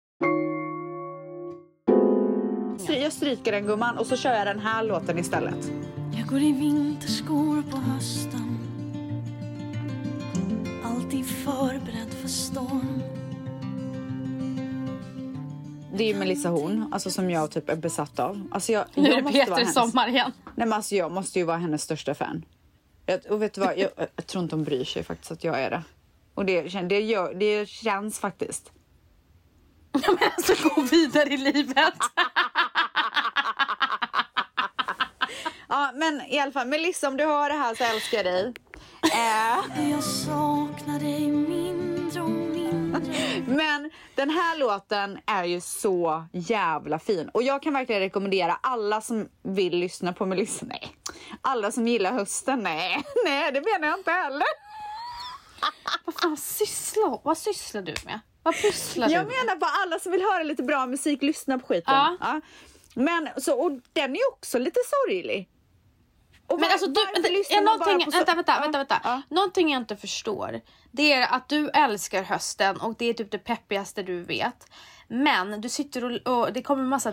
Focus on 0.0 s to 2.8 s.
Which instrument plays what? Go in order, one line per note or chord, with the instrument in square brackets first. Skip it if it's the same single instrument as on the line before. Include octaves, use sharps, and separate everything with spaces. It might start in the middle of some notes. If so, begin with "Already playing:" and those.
[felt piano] D#3 F4 C#5 C#6 C7
G#3 A3 B3 C4 F4 F#4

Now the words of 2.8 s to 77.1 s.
sändningen. jag stryker den gumman och så kör jag den här låten istället. Jag går i vinterskor på hösten Alltid förberedd för storm Det är ju Melissa Horn, alltså som jag typ är besatt av. Alltså jag, Nu är det måste vara Peter Sommar igen. Nej men alltså jag måste ju vara hennes största fan. Jag, och vet du vad, jag, jag tror inte hon bryr sig faktiskt att jag är det. Och det, det, gör, det känns faktiskt. Men alltså gå vidare i livet. Ja men i alla fall, Melissa om du hör det här så älskar jag dig. Jag saknar dig mindre och mindre men den här låten är ju så jävla fin. Och jag kan verkligen rekommendera alla som vill lyssna på Melissa, nej. Alla som gillar hösten, nej. Nej det menar jag inte heller. vad fan sysslar, vad sysslar du med? Vad pysslar Jag du med? menar bara alla som vill höra lite bra musik, lyssna på skiten. Ja. Men så, och den är också lite sorglig. Och Men alltså du, ja, någonting, på vänta, vänta, vänta, vänta. ja. Någonting jag inte förstår, det är att du älskar hösten och det är typ det peppigaste du vet. Men du sitter och, och det kommer en massa